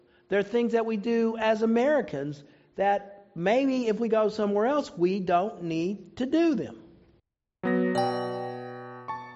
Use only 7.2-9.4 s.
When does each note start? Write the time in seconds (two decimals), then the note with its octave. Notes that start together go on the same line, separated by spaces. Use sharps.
7.63 F#3 B3 A#6
7.95 B2 D5 G5
9.08 A5 C#6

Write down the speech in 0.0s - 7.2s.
They're things that we do as Americans that maybe if we go somewhere else, we don't need to do them.